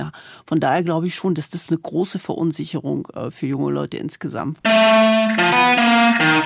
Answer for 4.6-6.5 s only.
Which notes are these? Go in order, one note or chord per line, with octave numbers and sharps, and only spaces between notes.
A3
F3
B3 B5
A#3
D#3